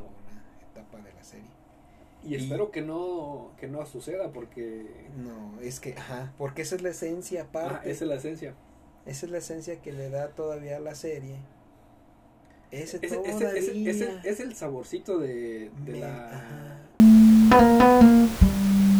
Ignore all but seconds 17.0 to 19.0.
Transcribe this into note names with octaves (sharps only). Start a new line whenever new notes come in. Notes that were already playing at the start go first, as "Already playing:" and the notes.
Already playing: A3
B3
A#3
B3
A#3
G3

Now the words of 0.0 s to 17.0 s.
ninguna etapa de la serie. y espero que no, que no suceda porque No, es que, ajá, porque esa es la esencia aparte. esa es la esencia. Esa es la esencia que le da todavía a la serie. Ese, Ese, ese- todavía. ese- ese- es el saborcito de, de me- la ajá,